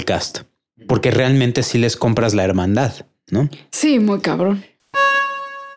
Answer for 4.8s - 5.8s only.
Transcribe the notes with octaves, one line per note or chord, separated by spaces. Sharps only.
C#5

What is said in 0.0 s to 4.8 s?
cast porque realmente sí les compras la hermandad, no? Sí, muy cabrón.